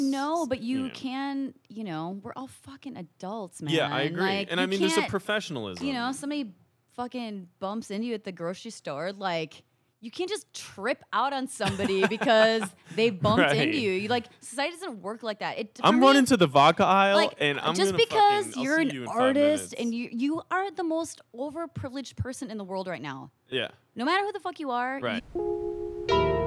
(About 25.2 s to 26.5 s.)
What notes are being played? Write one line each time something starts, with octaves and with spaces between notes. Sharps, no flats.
F4 G#4
D#2 A2 F3 G4 A#4 E5 B5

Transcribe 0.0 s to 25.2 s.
No, but you know. can, you know, we're all fucking adults, man. Yeah, I agree. Like, and I mean, there's a professionalism. You know, somebody fucking bumps into you at the grocery store, like you can't just trip out on somebody because they bumped Right. into you. You like society doesn't work like that. It, I'm me, running to the vodka aisle, like and I'm just because fucking- you're an you artist and you you are the most overprivileged person in the world right now. yeah, No matter who the fuck you are, Right.